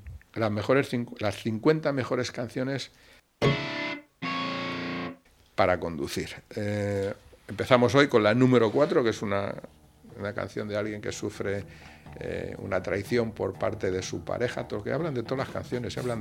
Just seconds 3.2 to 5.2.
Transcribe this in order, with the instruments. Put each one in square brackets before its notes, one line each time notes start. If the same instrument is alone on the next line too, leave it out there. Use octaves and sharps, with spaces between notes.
[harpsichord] A#2 C#3 C#6 [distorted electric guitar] D4 E4
[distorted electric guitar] F2 C#5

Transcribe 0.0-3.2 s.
las, mejores, las 50 mejores canciones